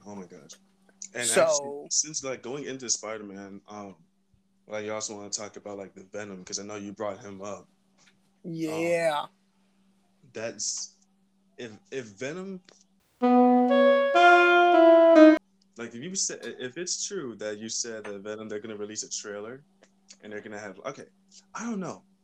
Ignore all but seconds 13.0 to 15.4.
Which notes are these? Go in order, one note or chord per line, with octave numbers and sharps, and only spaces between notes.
B3
C#5
F4
E4
D#4